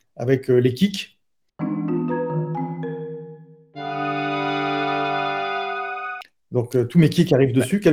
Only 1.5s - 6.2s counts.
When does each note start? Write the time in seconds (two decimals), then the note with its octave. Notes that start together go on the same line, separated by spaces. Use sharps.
1.59 E3 G#3 C4 D4 D#4
1.88 B3 F4
2.08 F4 B4 A#5 G#6
2.30 D#3 E3
2.55 C4 G#5
2.83 A#4
3.76 D3 G3 F5 F#5 D#6